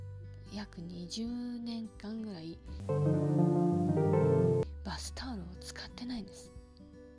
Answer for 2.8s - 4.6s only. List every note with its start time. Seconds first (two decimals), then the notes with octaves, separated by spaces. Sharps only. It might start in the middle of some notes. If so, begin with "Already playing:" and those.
Already playing: G2
2.89 D3 A4 C5
3.06 F3 D#4
3.14 D4
3.22 D3
3.39 F3
3.56 F3
3.73 G2
3.88 D#3 D#4
3.97 G4 A#4
4.06 G2
4.13 A4 C5
4.21 C3
4.38 F3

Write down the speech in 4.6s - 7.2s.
バスタオルを使ってないんです。